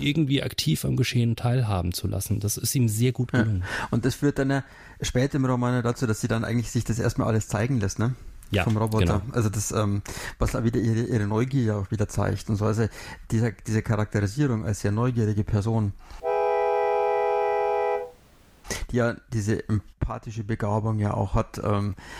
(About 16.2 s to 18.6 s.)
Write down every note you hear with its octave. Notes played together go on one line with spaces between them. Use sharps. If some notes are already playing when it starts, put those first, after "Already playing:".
G#4 B4 E5 G5